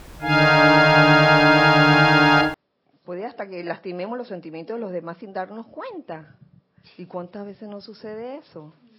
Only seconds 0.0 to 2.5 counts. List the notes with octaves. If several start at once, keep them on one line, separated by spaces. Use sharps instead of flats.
D3 D#3 D#4 F5 G#5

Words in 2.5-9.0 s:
puede hasta que lastimemos los sentimientos de los demás sin darnos cuenta. ¿Y cuántas veces no sucede eso?